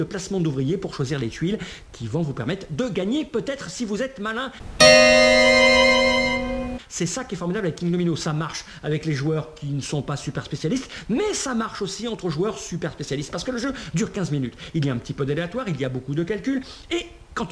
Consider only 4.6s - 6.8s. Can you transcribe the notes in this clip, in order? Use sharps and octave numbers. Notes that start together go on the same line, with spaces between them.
B3 C5 D#5 B5 C6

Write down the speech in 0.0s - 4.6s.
placement d'ouvriers pour choisir les tuiles qui vont vous permettre de gagner peut-être si vous êtes malin.